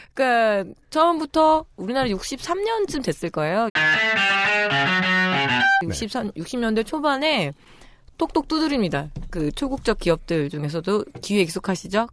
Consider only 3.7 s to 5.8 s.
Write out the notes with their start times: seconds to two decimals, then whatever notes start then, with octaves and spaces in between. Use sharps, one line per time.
3.76 D#3
3.94 A3
4.17 G3
4.30 G3
4.46 G#3
4.71 C#3
4.86 F#3
5.03 F#3
5.32 C#3
5.49 B2
5.61 G5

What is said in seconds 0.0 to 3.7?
그러니까 처음부터 우리나라 63년쯤 됐을 거예요.